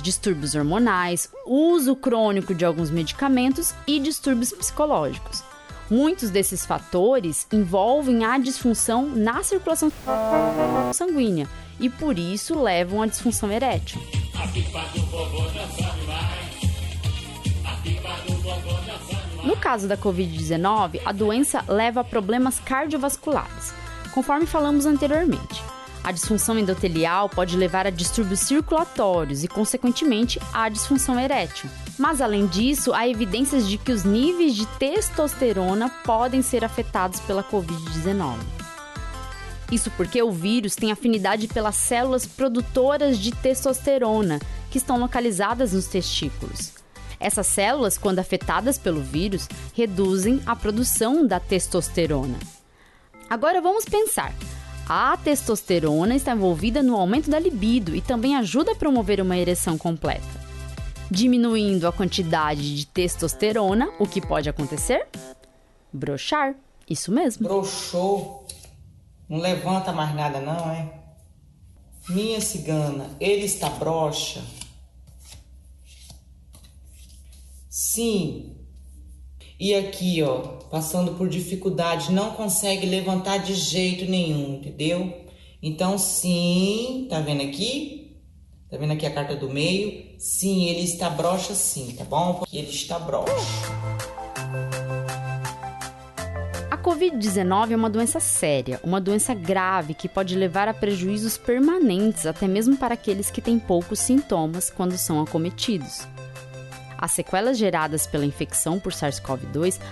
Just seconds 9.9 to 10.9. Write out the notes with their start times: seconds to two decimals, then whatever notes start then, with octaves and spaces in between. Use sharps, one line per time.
10.07 A3 C4
10.31 D#3 D#4
10.57 B2 D#4
10.74 C4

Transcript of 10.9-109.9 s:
sanguínea e por isso levam à disfunção erétil. No caso da Covid-19, a doença leva a problemas cardiovasculares, conforme falamos anteriormente. A disfunção endotelial pode levar a distúrbios circulatórios e, consequentemente, à disfunção erétil. Mas, além disso, há evidências de que os níveis de testosterona podem ser afetados pela Covid-19. Isso porque o vírus tem afinidade pelas células produtoras de testosterona, que estão localizadas nos testículos. Essas células, quando afetadas pelo vírus, reduzem a produção da testosterona. Agora vamos pensar. A testosterona está envolvida no aumento da libido e também ajuda a promover uma ereção completa. Diminuindo a quantidade de testosterona, o que pode acontecer? Brochar. Isso mesmo. Broxou. Não levanta mais nada, não, é? Minha cigana, ele está broxa. Sim, e aqui, ó, passando por dificuldade, não consegue levantar de jeito nenhum, entendeu? Então, sim, tá vendo aqui? Tá vendo aqui a carta do meio? Sim, ele está broxa sim, tá bom? Porque ele está broxa. A Covid-19 é uma doença séria, uma doença grave que pode levar a prejuízos permanentes, até mesmo para aqueles que têm poucos sintomas quando são acometidos. As sequelas geradas pela infecção por SARS-CoV-2